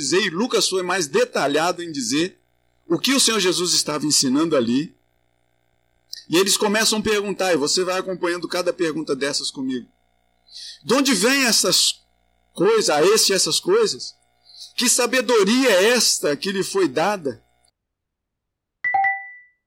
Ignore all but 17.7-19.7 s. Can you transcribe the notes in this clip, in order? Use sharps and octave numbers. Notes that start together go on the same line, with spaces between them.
B6
G5
B6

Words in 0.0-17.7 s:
dizer, e Lucas foi mais detalhado em dizer o que o Senhor Jesus estava ensinando ali. E eles começam a perguntar, e você vai acompanhando cada pergunta dessas comigo. De onde vêm essas coisas, a este essas coisas? Que sabedoria é esta que lhe foi dada?